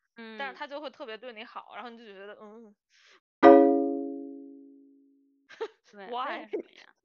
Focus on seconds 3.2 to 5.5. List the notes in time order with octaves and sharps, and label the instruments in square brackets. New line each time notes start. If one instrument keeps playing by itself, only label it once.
[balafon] C#4 E4 G#4 C#5 F5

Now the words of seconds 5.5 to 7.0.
对，，why？为什么呀？